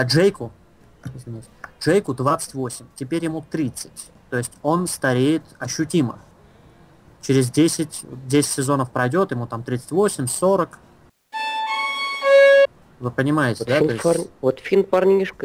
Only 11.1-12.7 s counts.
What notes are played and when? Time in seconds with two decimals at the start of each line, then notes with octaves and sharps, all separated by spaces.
11.34 A5
11.68 C#6
12.23 C#5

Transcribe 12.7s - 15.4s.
Вы понимаете, Вот, да? То Финн, есть- пар- вот Финн парнишка,